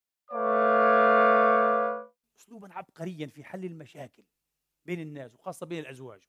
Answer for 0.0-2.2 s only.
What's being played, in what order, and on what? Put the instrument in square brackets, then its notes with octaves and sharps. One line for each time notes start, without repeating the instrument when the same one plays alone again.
[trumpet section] A3 B4 C#5 F5 D6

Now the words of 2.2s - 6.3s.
أسلوبا عبقريا في حل المشاكل. بين الناس وخاصة بين الأزواج.